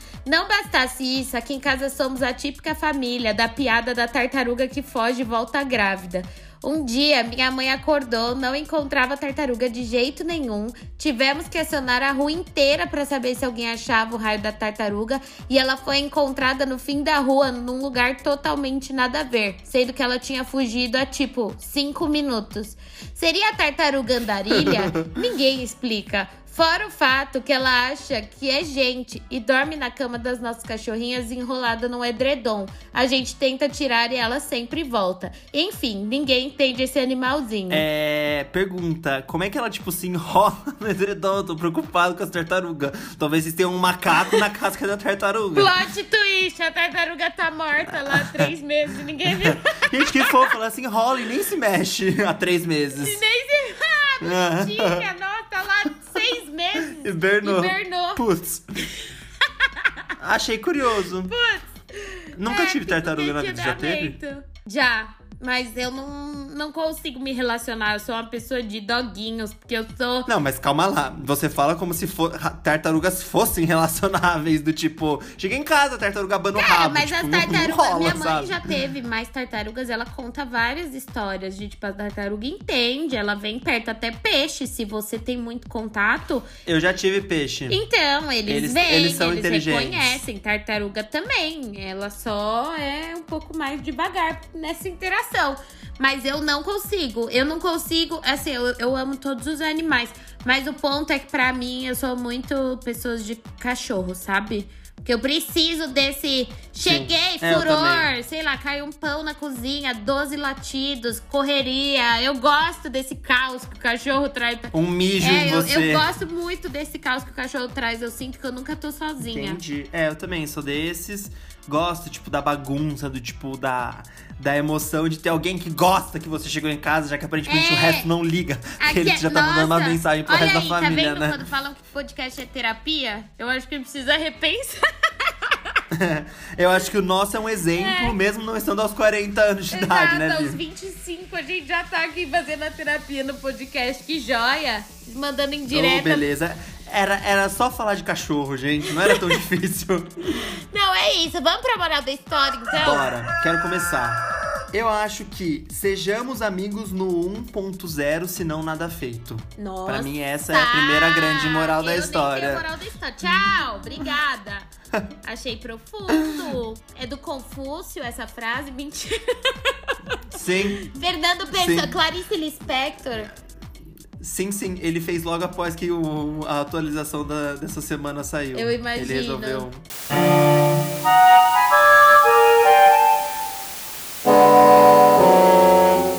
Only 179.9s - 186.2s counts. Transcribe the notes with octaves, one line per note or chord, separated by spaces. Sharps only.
D3 F3
F#5 A#5 D#6
G#5 B5
D5 D6 E6 G#6
A#4 G#5
D5 G5 G#5 C6
A5
D3 G#3 B3
F2 F#3